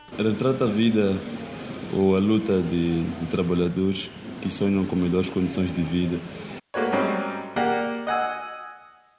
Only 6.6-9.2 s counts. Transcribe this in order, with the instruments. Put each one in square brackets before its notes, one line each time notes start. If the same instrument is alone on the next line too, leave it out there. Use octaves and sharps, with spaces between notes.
[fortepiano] A3 A#3 F#4 B4 C#5
G#2 F#3 G3 C4 C#4
A#3 G4 D5 F#5
D#5 F#5 G#5 E6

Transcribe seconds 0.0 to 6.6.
Retrata a vida ou a luta de, de trabalhadores que sonham com melhores condições de vida,